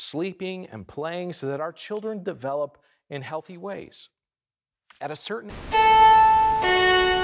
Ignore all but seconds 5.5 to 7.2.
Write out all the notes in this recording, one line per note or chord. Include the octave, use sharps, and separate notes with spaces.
A4
F#4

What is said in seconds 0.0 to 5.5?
sleeping and playing so that our children develop in healthy ways. At a certain